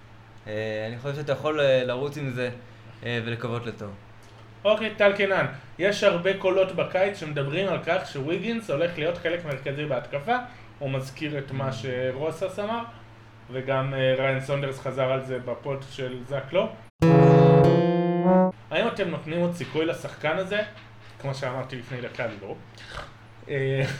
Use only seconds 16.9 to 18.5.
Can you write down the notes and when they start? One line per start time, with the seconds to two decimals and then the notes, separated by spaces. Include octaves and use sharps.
17.02 C#3 E3
17.64 F3
18.22 F#3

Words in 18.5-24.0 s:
האם אתם נותנים עוד סיכוי לשחקן הזה? כמו שאמרתי לפני דקה, לא. אה,